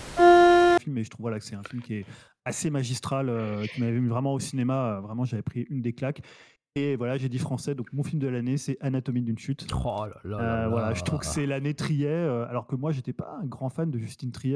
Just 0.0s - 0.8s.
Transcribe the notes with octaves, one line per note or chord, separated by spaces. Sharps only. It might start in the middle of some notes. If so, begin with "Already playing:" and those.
F4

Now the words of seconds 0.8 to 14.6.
film, mais je trouve voilà, que c'est un film qui est assez magistral, qui m'avait mis vraiment au cinéma. vraiment, j'avais pris une des claques. Et voilà, j'ai dit français, donc mon film de l'année, c'est Anatomie d'une chute. Oh là là, euh, Voilà, je trouve que c'est l'année Triet, euh, alors que moi, j'étais pas un grand fan de Justine Triet.